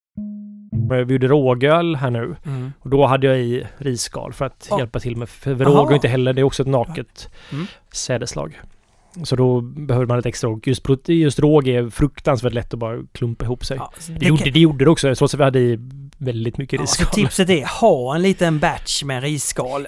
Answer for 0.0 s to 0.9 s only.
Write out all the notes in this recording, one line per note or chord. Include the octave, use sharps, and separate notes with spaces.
G#3
A2 C3 A3